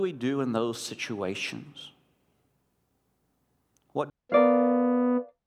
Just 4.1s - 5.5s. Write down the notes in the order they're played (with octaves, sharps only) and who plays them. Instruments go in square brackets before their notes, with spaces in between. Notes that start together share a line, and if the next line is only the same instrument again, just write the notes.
[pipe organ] B3 [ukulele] A#4 D5 F5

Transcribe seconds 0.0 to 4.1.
we do in those situations? What